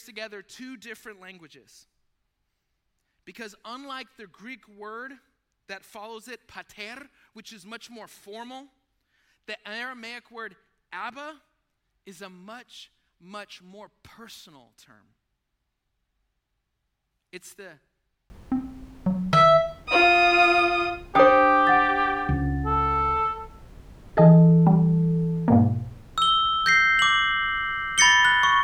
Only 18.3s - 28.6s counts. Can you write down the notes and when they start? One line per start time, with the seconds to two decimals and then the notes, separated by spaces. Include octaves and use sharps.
18.52 C4
19.06 F#3
19.33 D#3 E5
19.89 F4 D#6
21.15 D4 G4 C5 G5 D#6
21.67 F#5 A6
22.29 C#2
22.65 A4
24.17 E3 G#4 A4 D#5
24.67 G3
25.48 G#2 B2 A#3
26.18 E6 G7
26.66 G6 A#6 C7
26.99 D6 F#7
27.98 B5 A6 A#6 C#7 G7
28.25 F#6
28.43 C#6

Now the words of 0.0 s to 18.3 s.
together two different languages. Because unlike the Greek word that follows it, pater, which is much more formal, the Aramaic word Abba is a much, much more personal term. It's the